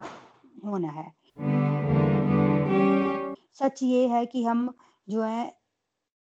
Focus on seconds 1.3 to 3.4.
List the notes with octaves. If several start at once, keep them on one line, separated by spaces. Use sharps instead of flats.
D3 G3 B3
E2 D3 G3 A#3
E2 D3 G3 B3
G3 C#4 G4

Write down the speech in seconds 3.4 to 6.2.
सच ये है कि हम जो है,